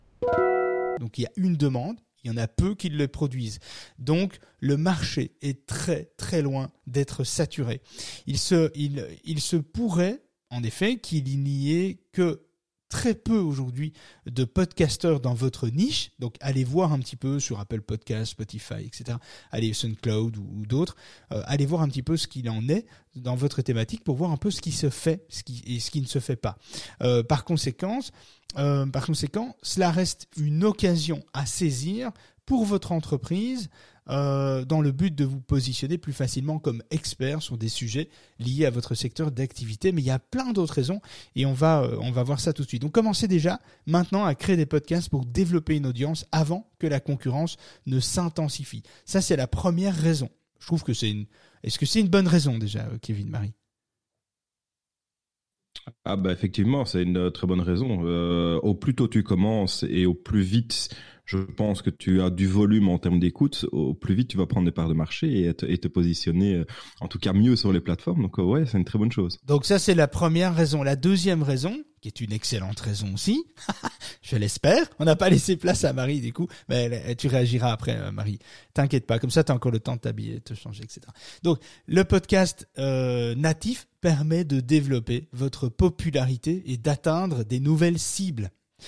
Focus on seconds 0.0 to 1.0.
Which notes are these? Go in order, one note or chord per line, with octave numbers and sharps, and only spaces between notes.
B4
F5
E5
F#4